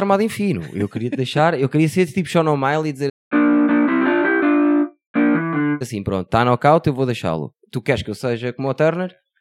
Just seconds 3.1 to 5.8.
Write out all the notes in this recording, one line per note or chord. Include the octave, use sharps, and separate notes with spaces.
A#3 D4
A#3 D4
C4 E4
G4
D4 F4
E4 G4
D4 F4
A#3 D4
E3
D3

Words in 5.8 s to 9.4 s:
assim: pronto, está knockout, eu vou deixá-lo. Tu queres que eu seja como o Turner?